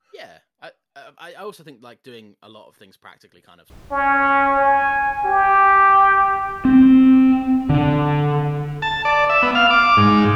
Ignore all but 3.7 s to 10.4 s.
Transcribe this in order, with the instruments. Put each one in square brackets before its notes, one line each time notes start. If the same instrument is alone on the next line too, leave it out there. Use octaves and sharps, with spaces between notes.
[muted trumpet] C#4
G#5
G4
[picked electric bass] C4
D3
[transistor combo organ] A5
D5
E5
B3
F5
D6
G#2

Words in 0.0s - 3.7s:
Yeah, I I I also think like doing a lot of things practically kind of